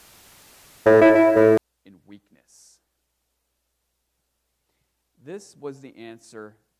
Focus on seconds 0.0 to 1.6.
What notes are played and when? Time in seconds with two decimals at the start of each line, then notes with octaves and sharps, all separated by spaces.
0.86 A2
1.01 E4
1.15 E4
1.36 A2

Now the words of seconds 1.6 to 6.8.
in weakness. This was the answer